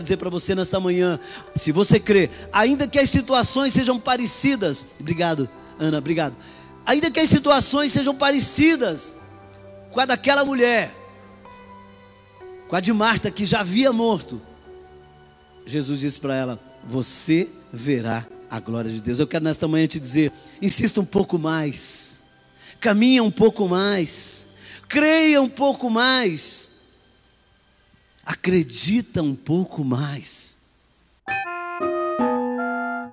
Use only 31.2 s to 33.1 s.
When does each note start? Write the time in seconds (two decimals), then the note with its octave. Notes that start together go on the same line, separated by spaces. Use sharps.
31.28 G5 A6 D#7
31.45 F4
31.80 F4 D#5 D#6
32.19 B3 G#5 A5
32.58 F5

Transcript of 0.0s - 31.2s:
dizer para você nesta manhã, se você crê, ainda que as situações sejam parecidas, obrigado, Ana, obrigado. Ainda que as situações sejam parecidas com a daquela mulher, com a de Marta que já havia morto, Jesus disse para ela: Você verá a glória de Deus. Eu quero nesta manhã te dizer: insista um pouco mais, caminha um pouco mais, creia um pouco mais acredita um pouco mais.